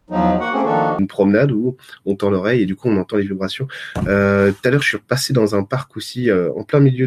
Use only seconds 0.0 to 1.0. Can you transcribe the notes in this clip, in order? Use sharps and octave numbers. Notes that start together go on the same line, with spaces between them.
E2 F3 F#3 D#4
A#3 F#4 F#5
A3 A#3 C4 C#4 G#4
D#3 F3 A#3 D4 F#4 A4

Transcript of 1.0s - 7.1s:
une promenade où on tend l'oreille et du coup on entend les vibrations. Euh, tout à l'heure, je suis passé dans un parc aussi, euh, en plein milieu